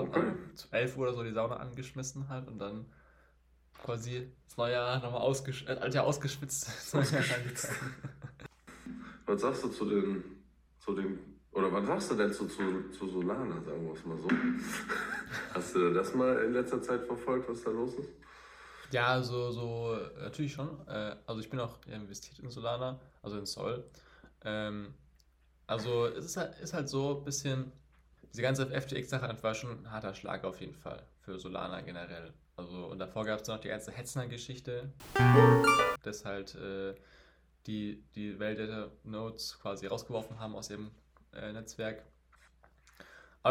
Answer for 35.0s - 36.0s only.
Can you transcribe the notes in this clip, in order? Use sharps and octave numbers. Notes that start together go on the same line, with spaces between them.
B2 G4
C#4 A4 A#4
D6 F6
B4 D5 D#5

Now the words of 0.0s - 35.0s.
okay. also 11 Uhr oder so die Sauna angeschmissen halt und dann quasi das neue Jahr nochmal ausgesch äh, Jahr ausgeschwitzt. Was sagst du zu den, zu den, oder was sagst du denn zu, zu, zu Solana, sagen wir es mal so? Hast du das mal in letzter Zeit verfolgt, was da los ist? Ja, so, so natürlich schon. Äh, also ich bin auch investiert in Solana, also in Sol. Ähm, also es ist halt, ist halt so ein bisschen, diese ganze FTX-Sache war schon ein harter Schlag auf jeden Fall für Solana generell. Also und davor gab es noch die ganze Hetzner-Geschichte,